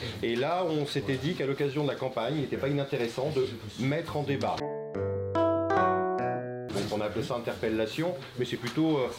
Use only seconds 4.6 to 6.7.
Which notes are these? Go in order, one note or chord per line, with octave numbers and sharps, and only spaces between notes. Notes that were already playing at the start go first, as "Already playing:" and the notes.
Already playing: D3 A3
G2
E4
G4
F#3 F#4
B2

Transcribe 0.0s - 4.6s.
Et là, on s'était dit qu'à l'occasion de la campagne, il n'était pas inintéressant de mettre en débat.